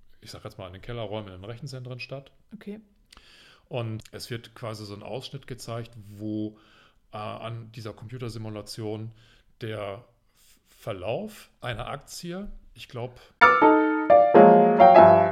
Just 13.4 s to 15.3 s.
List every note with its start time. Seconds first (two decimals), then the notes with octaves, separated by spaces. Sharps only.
13.41 D6 E6 F6 A6 C#7
13.62 D#4 A4
14.10 D5 F5
14.34 F3 F#3 G#3 A#3
14.79 F#3 F5 G5
14.95 G2 F3 E5 G#5